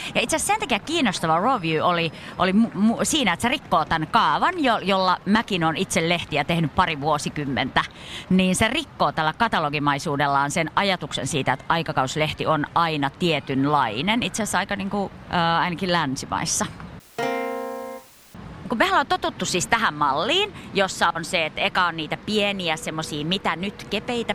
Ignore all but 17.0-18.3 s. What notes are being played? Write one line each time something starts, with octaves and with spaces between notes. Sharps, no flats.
A#3 C4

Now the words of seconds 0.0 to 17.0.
Ja itse asiassa sen takia kiinnostava review oli, oli mu- mu- siinä, että se rikkoo tämän kaavan, jo- jolla mäkin on itse lehtiä tehnyt pari vuosikymmentä. Niin se rikkoo tällä katalogimaisuudellaan sen ajatuksen siitä, että aikakauslehti on aina tietynlainen. Itse asiassa aika niinku, äh, ainakin länsimaissa